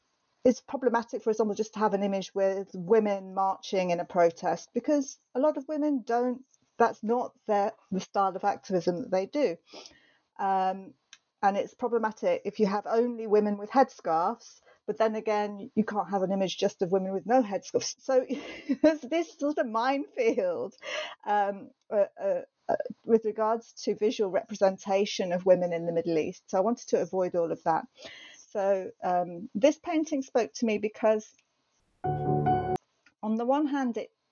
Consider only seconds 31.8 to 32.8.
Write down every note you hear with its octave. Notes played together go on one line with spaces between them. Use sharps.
D2 F#5
D3 F#3 A3
D2 F#5